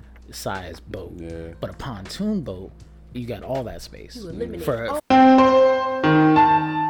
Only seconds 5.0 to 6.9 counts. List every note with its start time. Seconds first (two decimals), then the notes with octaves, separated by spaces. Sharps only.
5.10 C4
5.38 C5
6.04 D#3
6.36 A5